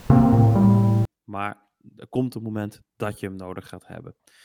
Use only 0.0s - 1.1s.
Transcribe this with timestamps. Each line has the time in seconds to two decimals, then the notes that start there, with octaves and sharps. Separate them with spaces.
0.10 C3 A#3 C4
0.33 A2
0.54 A2 G3